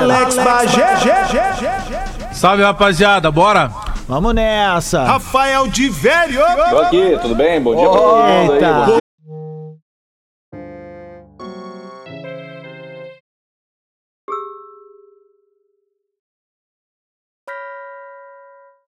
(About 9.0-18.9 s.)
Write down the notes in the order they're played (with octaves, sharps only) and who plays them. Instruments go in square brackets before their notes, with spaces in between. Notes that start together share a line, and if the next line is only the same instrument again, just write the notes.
[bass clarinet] D#3
[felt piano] D2 G2 [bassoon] F3
[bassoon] C3 [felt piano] F#3 G3 A#3 [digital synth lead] C#6
[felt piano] C#3 E3 [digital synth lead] E5
[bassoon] E4 [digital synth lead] C5
[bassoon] C3 [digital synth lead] C5
[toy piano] G4 G#4 E6
[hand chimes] C#5 B5 F6 G6 A#6 B6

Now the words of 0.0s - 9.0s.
Alex Bagé. Salve rapaziada, bora? Vamos nessa. Rafael de Velho. Tô aqui, tudo bem? Bom dia pra todo mundo.